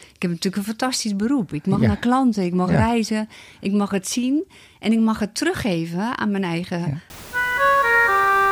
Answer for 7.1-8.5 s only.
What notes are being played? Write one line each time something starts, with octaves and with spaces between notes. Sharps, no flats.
B4
C#5
A#4
G4